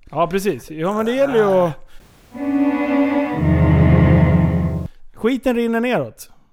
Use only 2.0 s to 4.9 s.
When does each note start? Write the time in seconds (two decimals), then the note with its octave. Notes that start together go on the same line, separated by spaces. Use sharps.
2.35 B3 C#4 D4
3.40 E2 G2 C3 D#3 F3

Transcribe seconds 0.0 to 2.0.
Ja precis. Ja men det gäller ju att...